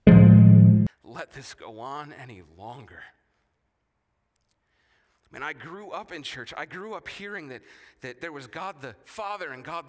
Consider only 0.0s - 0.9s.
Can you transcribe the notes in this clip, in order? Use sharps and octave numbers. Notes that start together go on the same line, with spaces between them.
A2 D#3 F3 G#3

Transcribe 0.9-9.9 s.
let this go on any longer. I mean, I grew up in church. I grew up hearing that, that there was God the Father and God